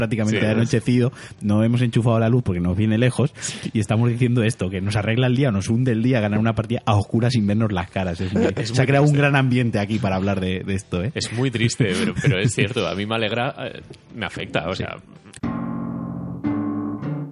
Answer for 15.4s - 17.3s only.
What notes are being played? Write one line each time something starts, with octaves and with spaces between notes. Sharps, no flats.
F1 A#1 A#3 C#4
A1 G#2 A3 D4
D3 D#3 F3 C#4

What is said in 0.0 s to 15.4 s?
prácticamente Sí, de es- anochecido. No hemos enchufado la luz porque nos viene lejos y estamos diciendo esto, que nos arregla el día, nos hunde el día ganar una partida a oscuras sin vernos las caras. Es muy- se ha creado un gran ambiente aquí para hablar de, de esto, ¿eh? Es muy triste, pero, pero es cierto. A mí me alegra, eh, me afecta. O sea,